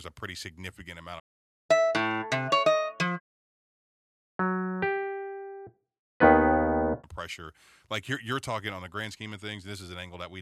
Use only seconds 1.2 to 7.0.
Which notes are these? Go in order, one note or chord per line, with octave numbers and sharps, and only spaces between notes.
E5
A2
C3
C#5
D#5
F3
F#3
G4
D#2 D#3 B3 B4